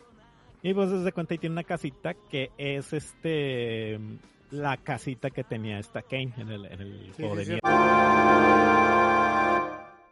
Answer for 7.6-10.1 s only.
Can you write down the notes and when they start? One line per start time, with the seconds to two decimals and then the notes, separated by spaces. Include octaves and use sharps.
7.65 D2 G#2 D#3 F4 G5 D6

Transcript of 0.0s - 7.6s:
Y pues desde cuenta y tiene una casita que es este la casita que tenía esta Kane en el, en el Sí, juego sí, de sí,